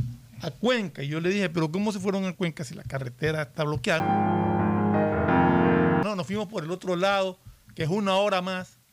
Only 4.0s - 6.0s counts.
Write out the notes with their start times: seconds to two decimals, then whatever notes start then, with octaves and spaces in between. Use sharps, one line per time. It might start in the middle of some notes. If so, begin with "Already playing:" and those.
Already playing: G#1 G#2 F3 G5
4.08 G#3
4.26 F3
4.43 G#1
4.59 G#2
4.77 G#3
4.94 D#3 D#5
5.12 F1
5.28 F2
5.45 A#3
5.63 D#3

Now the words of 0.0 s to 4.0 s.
a Cuenca. Y yo le dije, pero ¿cómo se fueron a Cuenca si la carretera está bloqueada?